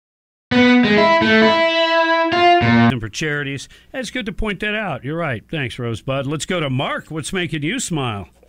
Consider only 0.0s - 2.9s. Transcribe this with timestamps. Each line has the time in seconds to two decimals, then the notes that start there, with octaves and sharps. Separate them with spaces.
0.52 B3
0.84 G#3
0.97 E4
1.22 A3
1.42 E4
2.33 F4
2.62 A#2